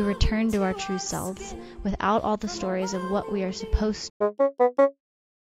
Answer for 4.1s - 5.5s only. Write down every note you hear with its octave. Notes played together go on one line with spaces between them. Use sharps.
G#3
C#4
B3
C#4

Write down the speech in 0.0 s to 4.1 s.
return to our true selves without all the stories of what we are supposed